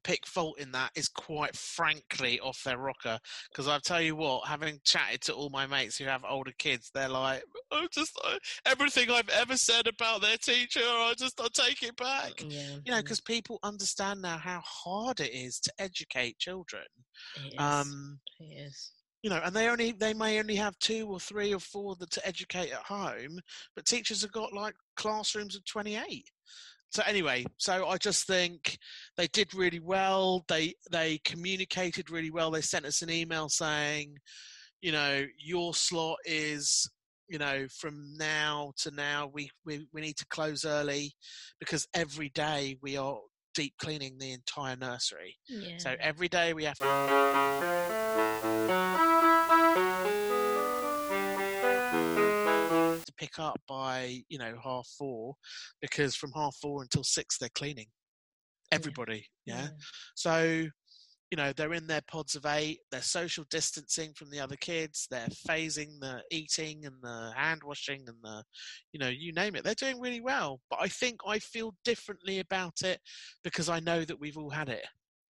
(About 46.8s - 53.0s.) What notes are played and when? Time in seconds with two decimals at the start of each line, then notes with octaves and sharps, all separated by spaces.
46.81 C#3
47.08 C#3
47.34 C#3
47.61 F3
47.88 A3
48.15 A2
48.42 A2
48.68 F#3
48.95 E4
49.21 E4
49.48 E4
49.76 F#3
50.02 G#3
50.29 B3
50.56 D4
50.82 D4
51.09 G3
51.36 G3
51.63 B3
51.90 E2
52.16 G#3
52.43 E3
52.70 E3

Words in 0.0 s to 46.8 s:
pick fault in that is quite frankly off their rocker because i'll tell you what having chatted to all my mates who have older kids they're like i just I, everything i've ever said about their teacher i just i take it back Yeah. you know because people understand now how hard it is to educate children it is. um it is. You know and they only they may only have two or three or four that to educate at home but teachers have got like classrooms of 28 so anyway so i just think they did really well. They they communicated really well. They sent us an email saying you know your slot is you know from now to now we we, we need to close early because every day we are deep cleaning the entire nursery. Yeah. so every day we have